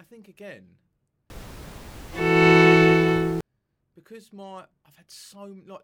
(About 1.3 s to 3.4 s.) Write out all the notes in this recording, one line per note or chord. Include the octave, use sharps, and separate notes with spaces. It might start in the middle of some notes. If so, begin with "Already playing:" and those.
E3 F#4 A4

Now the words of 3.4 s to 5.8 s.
because my I've had so like.